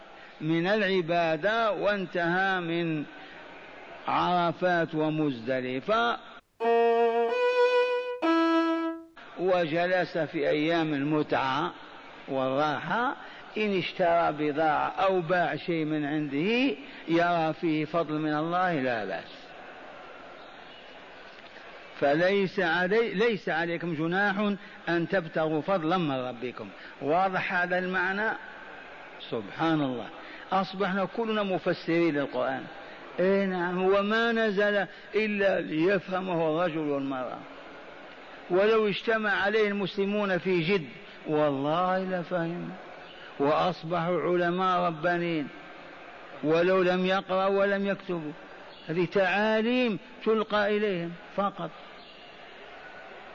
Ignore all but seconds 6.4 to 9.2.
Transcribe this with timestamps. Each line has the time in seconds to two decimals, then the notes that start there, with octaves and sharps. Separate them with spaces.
6.61 A#3
7.31 B4
8.22 E4